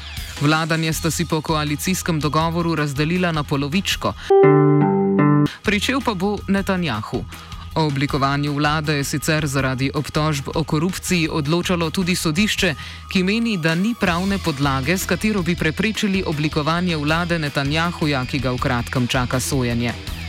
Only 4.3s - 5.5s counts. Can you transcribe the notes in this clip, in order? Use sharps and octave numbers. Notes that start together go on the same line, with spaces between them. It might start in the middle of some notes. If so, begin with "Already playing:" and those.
Already playing: G4
D3
G2
D3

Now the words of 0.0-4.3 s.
Vladanje sta si po koalicijskem dogovoru razdelila na polovičko,